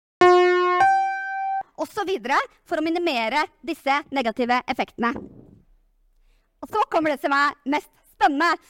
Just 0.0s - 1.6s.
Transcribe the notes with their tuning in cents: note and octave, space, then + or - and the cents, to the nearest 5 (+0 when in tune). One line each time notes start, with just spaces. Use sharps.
F4 +45
G5 -20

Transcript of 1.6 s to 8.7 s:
osv. for å minimere disse negative effektene. Og så kommer det som er mest spennende.